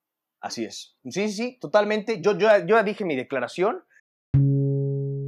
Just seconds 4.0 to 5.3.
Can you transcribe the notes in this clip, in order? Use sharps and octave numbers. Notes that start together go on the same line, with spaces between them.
C#3